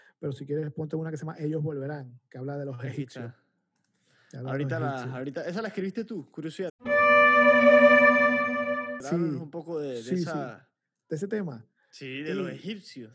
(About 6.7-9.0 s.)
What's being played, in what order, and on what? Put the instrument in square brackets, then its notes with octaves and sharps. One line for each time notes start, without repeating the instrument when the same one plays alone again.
[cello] B3 D5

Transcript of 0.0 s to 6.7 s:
pero si quieres ponte una que se llama Ellos Volverán, que habla de los egipcios. Ahorita, la, ahorita, esa la escribiste tú, curiosidad.